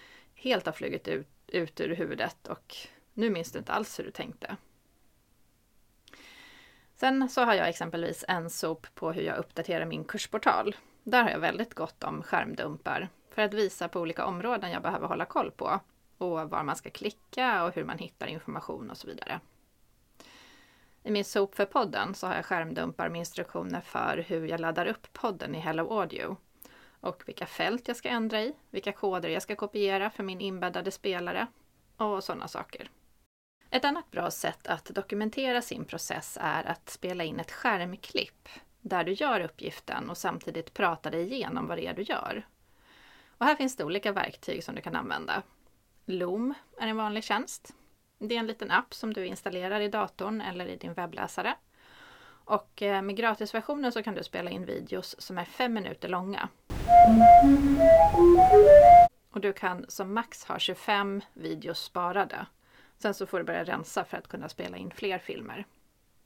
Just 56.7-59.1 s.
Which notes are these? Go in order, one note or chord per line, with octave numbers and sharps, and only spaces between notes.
F5
A3
F5
C#4
C#4
E5
G#5
F4
F#5
G#4
D5
F5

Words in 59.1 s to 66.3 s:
Och du kan som max ha 25 videos sparade. Sen så får du börja rensa för att kunna spela in fler filmer.